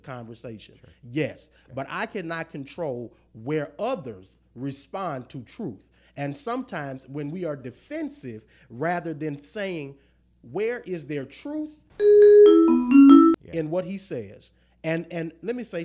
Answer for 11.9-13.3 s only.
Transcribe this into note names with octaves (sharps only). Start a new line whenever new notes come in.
G#4
G#4
E4
B3
C#4
E4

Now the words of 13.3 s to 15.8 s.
Yeah. in what he says? And and let me say